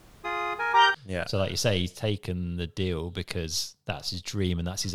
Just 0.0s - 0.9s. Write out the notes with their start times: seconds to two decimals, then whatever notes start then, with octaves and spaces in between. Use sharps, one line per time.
0.24 F4 G#4 D#6
0.59 A#4 G#5
0.74 G4 A#4 A#5 D6 G6